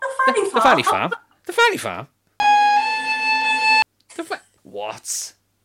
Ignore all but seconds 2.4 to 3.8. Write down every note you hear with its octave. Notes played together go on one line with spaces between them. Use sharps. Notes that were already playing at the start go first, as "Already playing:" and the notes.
Already playing: G#5
A5
A5